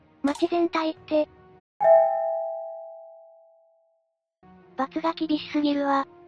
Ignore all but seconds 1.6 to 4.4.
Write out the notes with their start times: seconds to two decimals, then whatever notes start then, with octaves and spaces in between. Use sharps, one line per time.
1.81 E5 G5 G#5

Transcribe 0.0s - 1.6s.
町全体って、